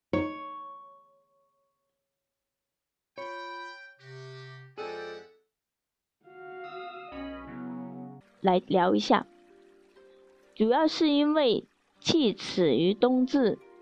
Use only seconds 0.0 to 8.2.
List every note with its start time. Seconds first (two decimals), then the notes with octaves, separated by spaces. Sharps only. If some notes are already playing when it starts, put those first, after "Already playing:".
0.13 D#4 C#5
3.18 F4 C#5 G5 B5
4.00 C3 F#4 G4
4.78 F2 G#3 E4 G#4 A4 D5 F#5 G5
6.26 F#4 F5
6.64 D#6 E6
7.11 B1 C#4 D#5 B5
7.47 C#3 F#3 B3 E4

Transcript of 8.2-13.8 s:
来聊一下。主要是因为气始于冬至，